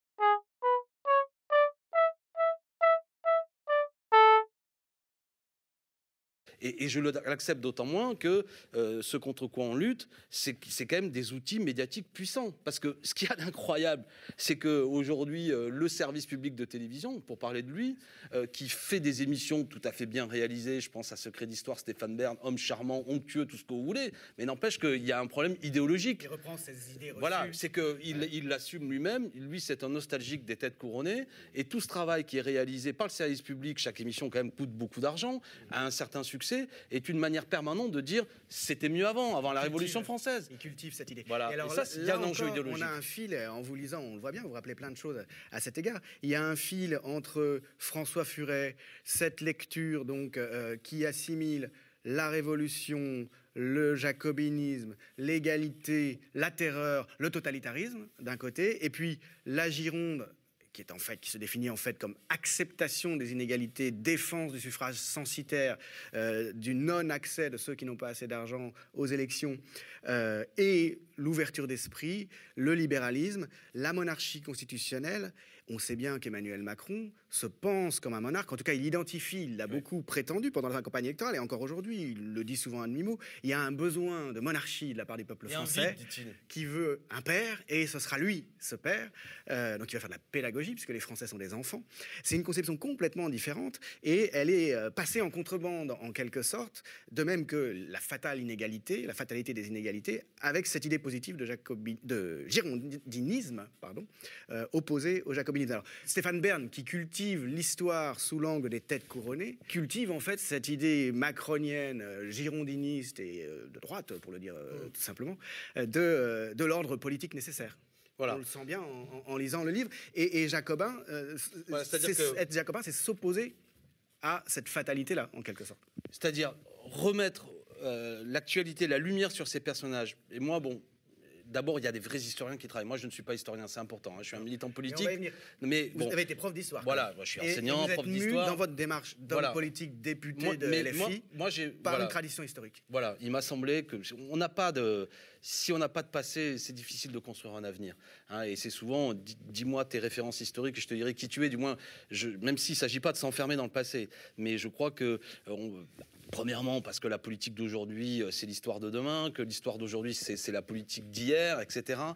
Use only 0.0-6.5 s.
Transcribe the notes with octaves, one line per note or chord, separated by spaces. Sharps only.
G#4
B4
C#5
D5
E5
E5
E5
E5
D5
A4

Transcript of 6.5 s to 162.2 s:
Et, je l'accepte d'autant moins que euh, ce contre quoi on lutte, c'est quand même des outils médiatiques puissants. Parce que ce qu'il y a d'incroyable, c'est qu'aujourd'hui, euh, le service public de télévision, pour parler de lui, euh, qui fait des émissions tout à fait bien réalisées, je pense à Secret d'Histoire, Stéphane Bern, homme charmant, onctueux, tout ce que vous voulez, mais n'empêche qu'il y a un problème idéologique. Il reprend ses idées reçues. Voilà, c'est qu'il l'assume lui-même. Lui, c'est un nostalgique des têtes couronnées. Et tout ce travail qui est réalisé par le service public, chaque émission quand même coûte beaucoup d'argent, a un certain succès, est une manière permanente de dire c'était mieux avant, avant la Révolution française. Il cultive cette idée. Voilà. Et alors, ça, il y a un enjeu idéologique. On a un fil, en vous lisant, on le voit bien, vous vous rappelez plein de choses à cet égard. Il y a un fil entre François Furet, cette lecture donc euh, qui assimile la révolution, le jacobinisme, l'égalité, la terreur, le totalitarisme d'un côté, et puis la Gironde qui est en fait qui se définit en fait comme acceptation des inégalités, défense du suffrage censitaire, euh, du non-accès de ceux qui n'ont pas assez d'argent aux élections, euh, et l'ouverture d'esprit, le libéralisme, la monarchie constitutionnelle. On sait bien qu'Emmanuel Macron se pense comme un monarque. En tout cas, il identifie, il l'a beaucoup prétendu pendant la campagne électorale et encore aujourd'hui, il le dit souvent à demi-mot. Il y a un besoin de monarchie de la part du peuple français qui veut un père et ce sera lui, ce père. Euh, donc il va faire de la pédagogie puisque les Français sont des enfants. C'est une conception complètement différente et elle est euh, passée en contrebande en quelque sorte, de même que la fatale inégalité, la fatalité des inégalités, avec cette idée positive de, de girondinisme pardon, euh, opposé au jacobinisme. Alors, Stéphane Bern, qui cultive l'histoire sous l'angle des têtes couronnées, cultive en fait cette idée macronienne, euh, girondiniste et euh, de droite, pour le dire tout simplement, de, de l'ordre politique nécessaire. Voilà. On le sent bien en, lisant le livre. Et, Jacobin, être Jacobin, c'est s'opposer à cette fatalité-là, en quelque sorte. C'est-à-dire remettre l'actualité, la lumière sur ces personnages. Et moi, bon, d'abord, il y a des vrais historiens qui travaillent. Moi, je ne suis pas historien, c'est important. Hein. Je suis un militant politique. Mais vous avez été prof d'histoire. Voilà, je suis enseignant, prof d'histoire. Dans votre démarche d'homme politique, député de LFI, moi, par une tradition historique. Voilà, il m'a semblé que on n'a pas de, si on n'a pas de passé, c'est difficile de construire un avenir. Hein. et c'est souvent, dis-moi tes références historiques, je te dirai qui tu es. Du moins, je, même s'il ne s'agit pas de s'enfermer dans le passé, mais je crois que euh, Premièrement, parce que la politique d'aujourd'hui, euh, c'est l'histoire de demain, que l'histoire d'aujourd'hui, c'est la politique d'hier, etc.